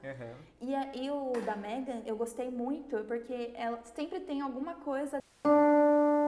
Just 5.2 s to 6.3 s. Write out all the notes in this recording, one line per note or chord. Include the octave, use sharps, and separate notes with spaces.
D4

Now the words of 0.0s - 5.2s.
Aham. E, a- e o da Megan, eu gostei muito, porque ela sempre tem alguma coisa